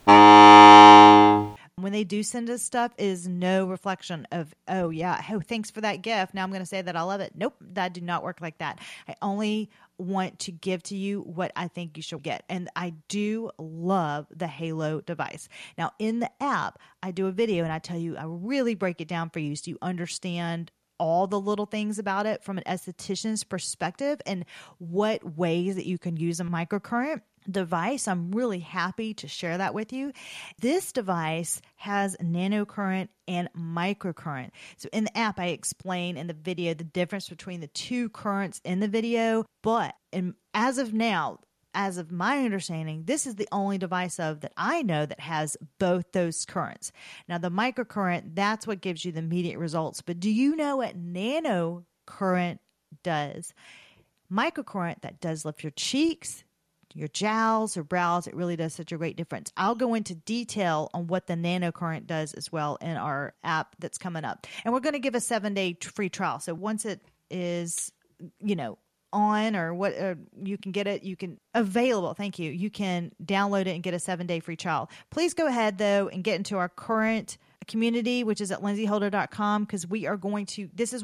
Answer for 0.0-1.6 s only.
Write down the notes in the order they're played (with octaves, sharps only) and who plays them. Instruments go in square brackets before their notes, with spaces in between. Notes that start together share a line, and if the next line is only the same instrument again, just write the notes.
[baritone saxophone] G#2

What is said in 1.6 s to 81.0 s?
When they do send us stuff is no reflection of, oh yeah, oh thanks for that gift. Now I'm going to say that I love it. Nope, that do not work like that. I only want to give to you what I think you should get. And I do love the Halo device. Now in the app, I do a video and I tell you, I really break it down for you so you understand all the little things about it from an esthetician's perspective and what ways that you can use a microcurrent device. I'm really happy to share that with you. This device has nanocurrent and microcurrent. So in the app, I explain in the video the difference between the two currents in the video. But in, as of now, as of my understanding, this is the only device of that I know that has both those currents. Now, the microcurrent, that's what gives you the immediate results. But do you know what nano current does? Microcurrent that does lift your cheeks, your jowls or brows. It really does such a great difference. I'll go into detail on what the nanocurrent does as well in our app that's coming up. And we're going to give a seven day free trial. So once it is, you know, on or what uh, you can get it you can available thank you you can download it and get a seven day free trial please go ahead though and get into our current community which is at lindseyholder.com because we are going to this is